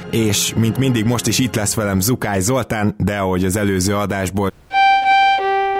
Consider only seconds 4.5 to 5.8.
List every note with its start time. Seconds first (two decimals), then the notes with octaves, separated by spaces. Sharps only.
4.72 G5
5.05 G5
5.41 G4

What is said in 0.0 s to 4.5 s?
és mint mindig most is itt lesz velem Zukály Zoltán, de ahogy az előző adásból